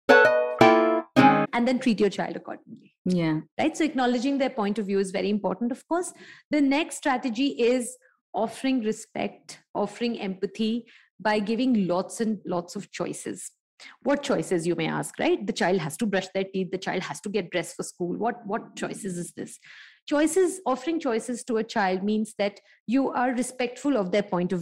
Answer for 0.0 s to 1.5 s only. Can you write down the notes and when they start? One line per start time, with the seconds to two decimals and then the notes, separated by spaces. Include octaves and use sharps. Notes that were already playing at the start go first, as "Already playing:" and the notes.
0.09 A4 B4 C#5 F#5 A5
0.25 D#5
0.61 A#3 E4 F4 A4 E5 G5
1.16 D#3 F3 G#3 C4 C#4 D#4